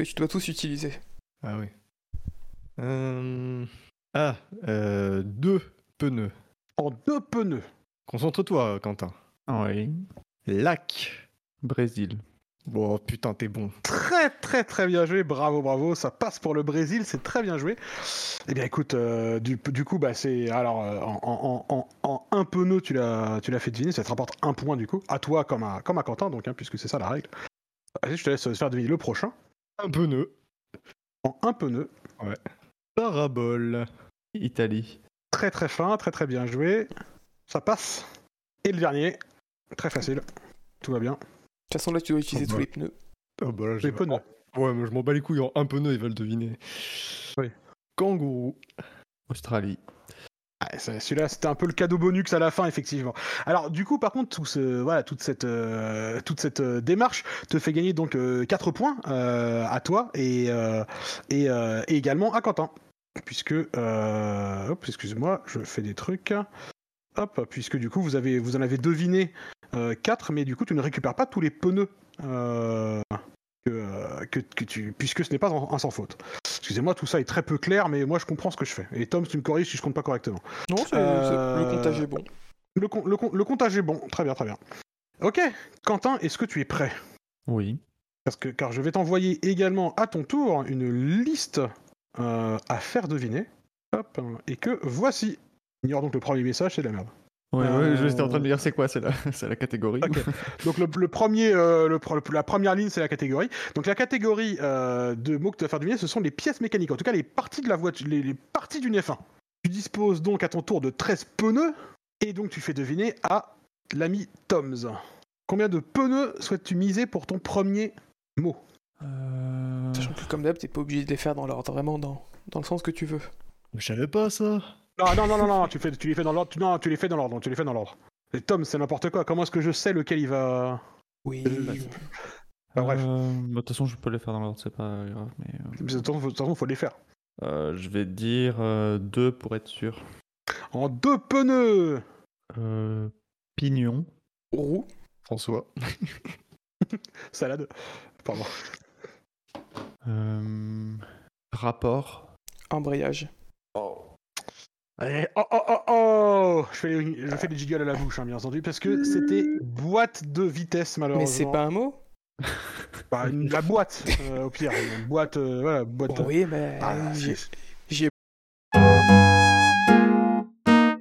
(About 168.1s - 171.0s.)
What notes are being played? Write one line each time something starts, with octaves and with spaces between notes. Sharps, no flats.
E2 G2 G#5
G2
G#3 A#3 F4
A#3 D#4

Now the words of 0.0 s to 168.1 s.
tu dois tous utiliser. Ah oui. Euh... Ah, euh, deux pneus. En deux pneus. Concentre-toi, Quentin. Oui. Lac. Brésil. Bon, putain, t'es bon. Très très très bien joué, bravo bravo, ça passe pour le Brésil, c'est très bien joué. Eh bien écoute, euh, du, du coup bah c'est alors euh, en, en, en, en un tu l'as tu l'as fait deviner, ça te rapporte un point du coup, à toi comme à comme à Quentin donc hein, puisque c'est ça la règle. Vas-y, je te laisse faire deviner le prochain. Un pneu. En un pneu, Parabole. Italie. très très fin, très très bien joué, ça passe. Et le dernier, très facile, tout va bien. De toute façon là tu dois utiliser Oh, tous bah. les pneus. Ah bah là, Les pneus. Ouais, mais je m'en bats les couilles. En un pneu, ils veulent deviner. Oui. Kangourou. Australie. Ah, Celui-là, c'était un peu le cadeau bonus à la fin, effectivement. Alors, du coup, par contre, tout ce, voilà, toute cette, euh, toute cette euh, démarche te fait gagner donc 4 points euh, à toi et, euh, et, euh, et également à Quentin. Puisque, euh, hop, excuse-moi, je fais des trucs. Hop, puisque du coup, vous, avez, vous en avez deviné 4, mais du coup, tu ne récupères pas tous les pneus. euh, que, euh, que, que tu, puisque ce n'est pas un, un sans faute. Excusez-moi, tout ça est très peu clair, mais moi je comprends ce que je fais. Et Tom, tu me corriges si je compte pas correctement. Non, c'est- Euh, c'est- le comptage est bon. Le, com- le, com- le comptage est bon, très bien, très bien. Ok, Quentin, est-ce que tu es prêt? Oui. Parce que, Car je vais t'envoyer également à ton tour une liste euh, à faire deviner. Hop, et que voici. Ignore donc le premier message, c'est de la merde. Ouais, Euh, ouais, j'étais en train de me dire c'est quoi, c'est la, c'est la catégorie. Donc le, le premier, euh, le, pro- la première ligne, c'est la catégorie. Donc la catégorie euh, de mots que tu vas faire deviner, ce sont les pièces mécaniques. En tout cas, les parties de la voiture, les, les parties d'une F1. Tu disposes donc à ton tour de 13 pneus, et donc tu fais deviner à l'ami Toms. Combien de pneus souhaites-tu miser pour ton premier mot? Euh, Sachant que comme d'hab, t'es pas obligé de les faire dans l'ordre, vraiment dans, dans le sens que tu veux. Je savais pas ça. Non, non, non, non, non, tu, fais, tu les fais dans l'ordre. Non, tu les fais dans l'ordre. Tu les fais dans l'ordre. Et Tom, c'est n'importe quoi. Comment est-ce que je sais lequel il va? Oui. Enfin, bref. euh, bah, De toute façon, je peux les faire dans l'ordre, c'est pas grave. Mais euh, De toute façon, faut- façon, faut les faire. euh, je vais dire euh, deux pour être sûr. En deux pneus. Euh, pignon. Roue. François. Salade. Pardon. Euh, rapport. Embrayage. Allez, oh oh oh oh je fais, les, je fais des jiggles à la bouche, hein, bien entendu, parce que c'était boîte de vitesse, malheureusement. Mais c'est pas un mot Bah, une- la boîte, euh, au pire. Une boîte, euh, voilà, boîte. Oui, mais Ah, j'y ai